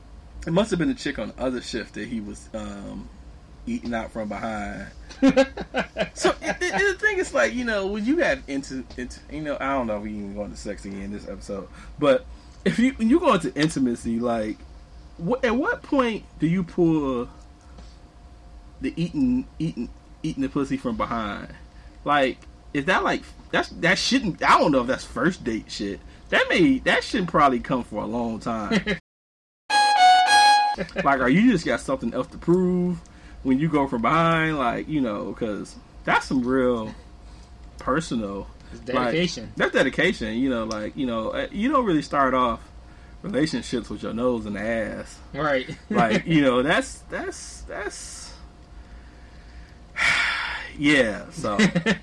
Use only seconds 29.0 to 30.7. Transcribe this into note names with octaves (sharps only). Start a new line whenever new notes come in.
G#5
F#5
G#5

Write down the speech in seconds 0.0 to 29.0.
It must have been the chick on the other shift that he was um, eating out from behind. so it, it, the thing is like you know when you got into into you know I don't know if we even go into sex again in this episode, but if you when you go into intimacy, like what at what point do you pull the eating eating eating the pussy from behind? Like is that like that's that shouldn't I don't know if that's first date shit. That may that shouldn't probably come for a long time.